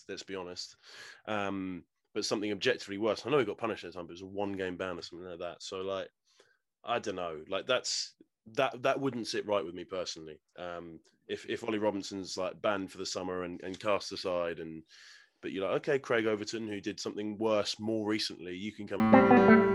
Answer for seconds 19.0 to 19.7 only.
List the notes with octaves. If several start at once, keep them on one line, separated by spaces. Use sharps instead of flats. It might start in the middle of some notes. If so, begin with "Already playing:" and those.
Already playing: A2
G3 C4
B3
G3
A3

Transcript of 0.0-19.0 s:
Let's be honest. Um, but something objectively worse. I know he got punished at the time, but it was a one game ban or something like that. So like, I don't know. Like that's that that wouldn't sit right with me personally. Um, if if Ollie Robinson's like banned for the summer and, and cast aside, and but you're like, okay, Craig Overton, who did something worse more recently, you can come